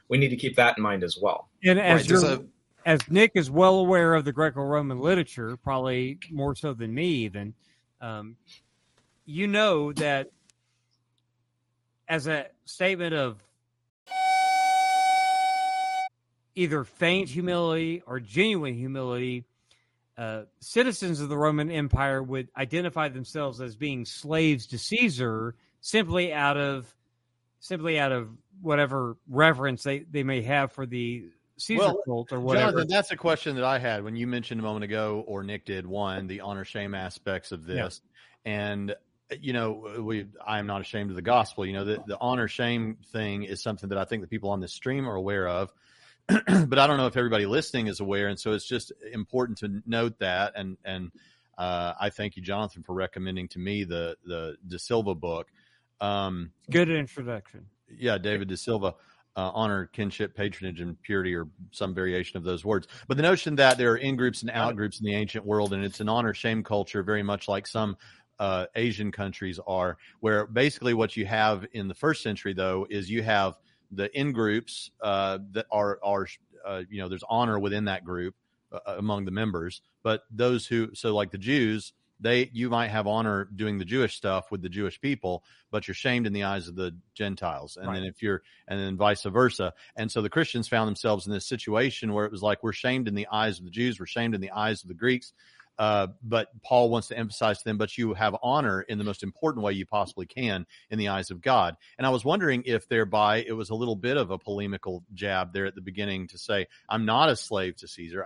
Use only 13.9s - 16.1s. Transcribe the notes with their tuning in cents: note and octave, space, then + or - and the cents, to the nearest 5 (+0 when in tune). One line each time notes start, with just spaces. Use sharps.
F#5 +40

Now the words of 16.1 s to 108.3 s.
either feigned humility or genuine humility, uh, citizens of the Roman Empire would identify themselves as being slaves to Caesar simply out of simply out of whatever reverence they, they may have for the Caesar Well, cult or whatever. Jonathan, that's a question that I had when you mentioned a moment ago, or Nick did one, the honor shame aspects of this. And, you know, we, I am not ashamed of the gospel. You know, the, the honor shame thing is something that I think the people on this stream are aware of. but I don't know if everybody listening is aware. And so it's just important to note that. And, and, uh, I thank you, Jonathan, for recommending to me the, the De Silva book. Um, Good introduction. yeah, David De Silva, uh, honor, kinship, patronage, and purity, or some variation of those words. But the notion that there are in groups and out groups in the ancient world, and it's an honor shame culture, very much like some uh, Asian countries are, where basically what you have in the first century, though, is you have the in groups uh, that are are uh, you know there's honor within that group uh, among the members, but those who so like the Jews they you might have honor doing the Jewish stuff with the Jewish people, but you're shamed in the eyes of the Gentiles. And Right. then if you're and then vice versa. And so the Christians found themselves in this situation where it was like we're shamed in the eyes of the Jews, we're shamed in the eyes of the Greeks. Uh, but Paul wants to emphasize to them, but you have honor in the most important way you possibly can in the eyes of God. And I was wondering if thereby it was a little bit of a polemical jab there at the beginning to say, I'm not a slave to Caesar.